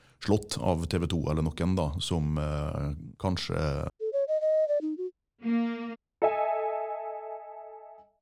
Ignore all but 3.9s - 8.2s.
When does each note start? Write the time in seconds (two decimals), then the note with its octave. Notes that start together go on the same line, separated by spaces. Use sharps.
4.00 A4
4.13 C#5
4.28 D#5
4.41 D#5
4.68 D5
4.81 D#4
4.98 F#4
5.42 A#3
6.22 A4 D#5 E5 G#5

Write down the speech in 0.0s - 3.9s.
slått av TV 2 eller noen da, som eh, kanskje